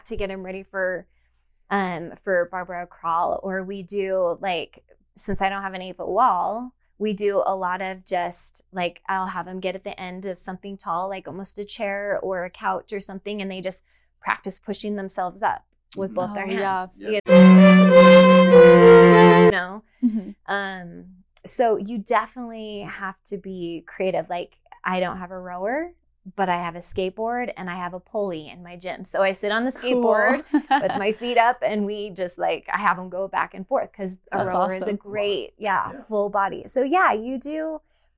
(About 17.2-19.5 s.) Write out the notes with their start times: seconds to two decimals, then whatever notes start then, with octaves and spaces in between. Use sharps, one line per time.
17.28 F#3 C5
17.59 D5
17.89 F#3 C5
18.50 F3 B4
18.80 A#4
19.11 A4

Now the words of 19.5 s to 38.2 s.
know Mhm. um, so you definitely have to be creative. Like I don't have a rower, but I have a skateboard and I have a pulley in my gym. So I sit on the skateboard Cool. with my feet up and we just like I have them go back and forth because a That's rower is a great, yeah, Yeah. full body. So yeah, you do